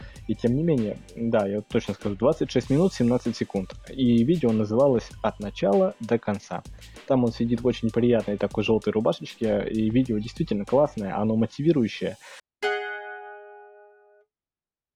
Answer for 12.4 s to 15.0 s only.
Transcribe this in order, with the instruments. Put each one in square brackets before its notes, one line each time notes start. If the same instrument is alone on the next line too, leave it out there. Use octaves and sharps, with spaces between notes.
[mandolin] G#4 D#5 F#5